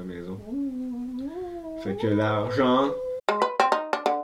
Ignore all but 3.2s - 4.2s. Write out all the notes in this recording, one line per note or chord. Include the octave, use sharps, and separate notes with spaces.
G#3
B4
C4
D#4
D4
D3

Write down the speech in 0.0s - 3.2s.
maison. Fait que l'argent